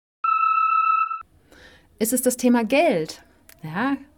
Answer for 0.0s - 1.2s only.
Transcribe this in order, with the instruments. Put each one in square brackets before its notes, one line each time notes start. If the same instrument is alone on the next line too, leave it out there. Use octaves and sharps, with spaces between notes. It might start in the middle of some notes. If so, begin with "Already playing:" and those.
[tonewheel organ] E6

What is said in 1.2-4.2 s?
Ist es das Thema Geld? Ja,